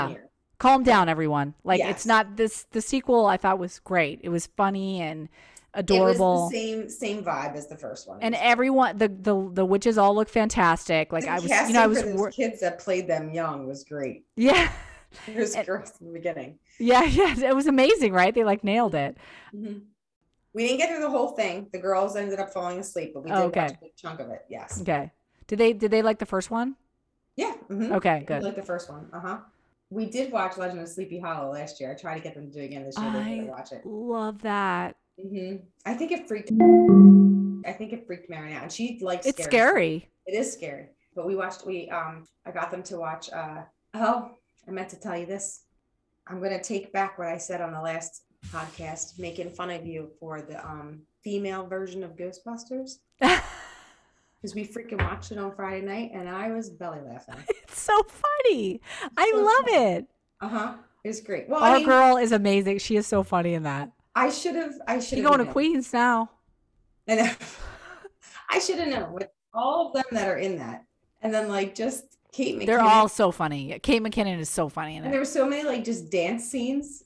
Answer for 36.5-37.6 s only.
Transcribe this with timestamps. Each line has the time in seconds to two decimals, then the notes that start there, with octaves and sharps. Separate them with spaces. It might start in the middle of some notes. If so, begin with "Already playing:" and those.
Already playing: A3
36.60 F4
36.89 G3